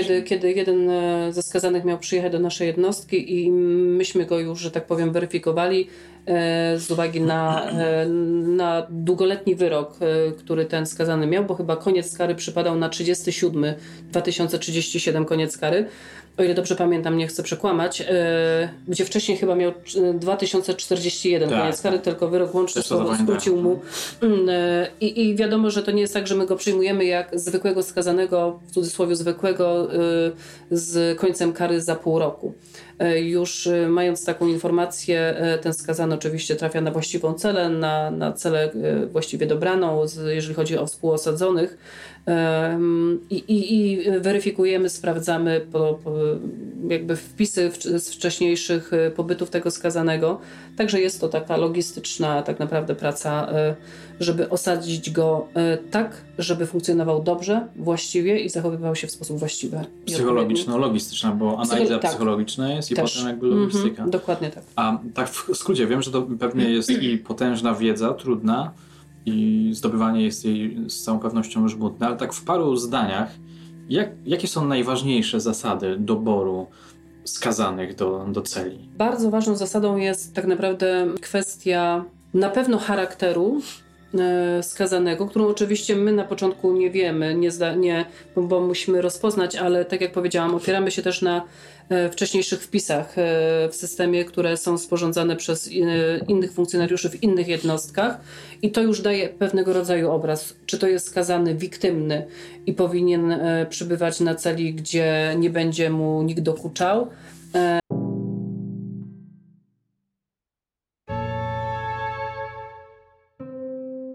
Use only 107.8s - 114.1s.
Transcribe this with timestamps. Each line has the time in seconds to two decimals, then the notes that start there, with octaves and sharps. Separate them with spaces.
107.90 A#2 C#3 E3 G3
111.09 F1 A#2 A4 C#5
113.39 C4